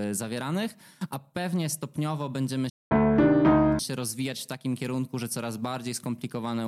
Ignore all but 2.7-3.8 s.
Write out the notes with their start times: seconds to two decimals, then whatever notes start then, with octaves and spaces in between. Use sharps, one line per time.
2.91 D2 A3
3.18 C3 D#3 D4
3.45 D2 D#4